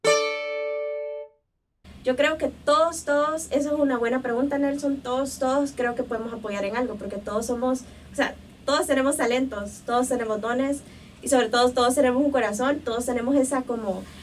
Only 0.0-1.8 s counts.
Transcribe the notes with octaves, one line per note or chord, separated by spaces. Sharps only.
A4 D5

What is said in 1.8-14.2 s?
Yo creo que todos, todos, eso es una buena pregunta, Nelson, todos, todos creo que podemos apoyar en algo, porque todos somos, o sea, todos tenemos talentos, todos tenemos dones y sobre todo todos tenemos un corazón, todos tenemos esa como,